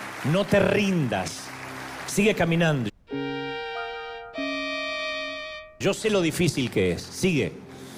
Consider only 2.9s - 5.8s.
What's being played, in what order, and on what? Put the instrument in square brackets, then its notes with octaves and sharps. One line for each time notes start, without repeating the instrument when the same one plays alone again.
[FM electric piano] C#3 C#4 G#4 [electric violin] A#4 G5
[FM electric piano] F5 D#6 F6
[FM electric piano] C#4 E5 [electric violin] D#5 D6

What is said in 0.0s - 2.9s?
no te rindas. Sigue caminando.